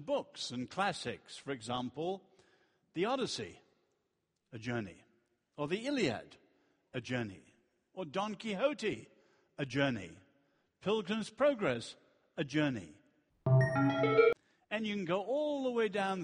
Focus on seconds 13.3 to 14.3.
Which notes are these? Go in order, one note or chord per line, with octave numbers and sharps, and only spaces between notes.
C3
A#6
C#4
E5
A4
A#4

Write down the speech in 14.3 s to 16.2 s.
And you can go all the way down